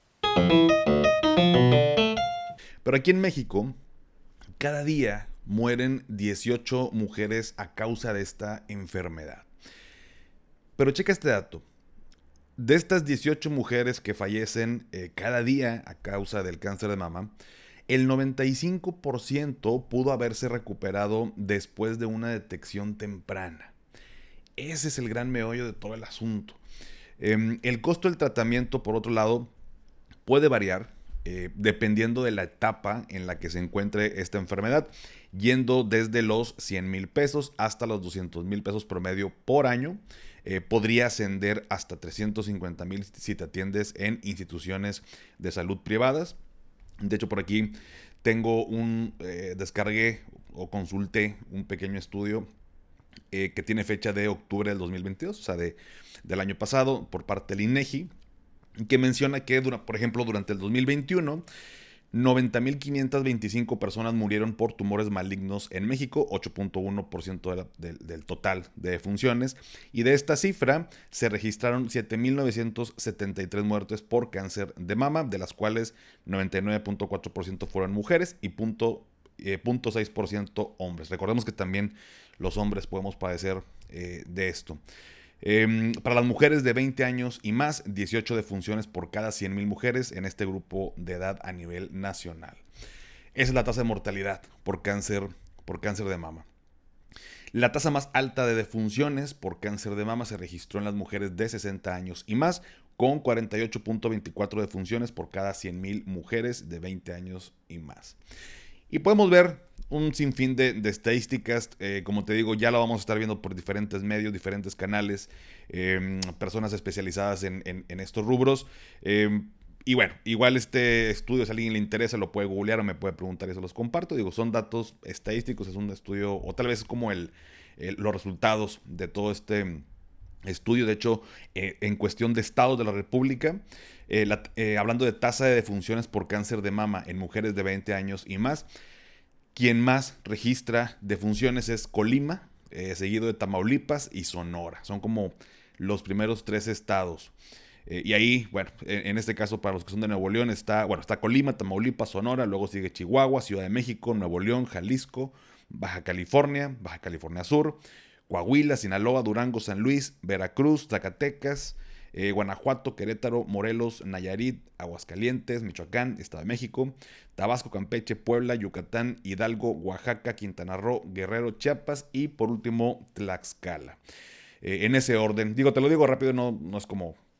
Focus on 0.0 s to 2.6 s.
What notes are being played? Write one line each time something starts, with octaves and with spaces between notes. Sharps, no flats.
G#4
F2
E3
D#5
D2
D#5
D#4
F3
B2
D3
A3
F5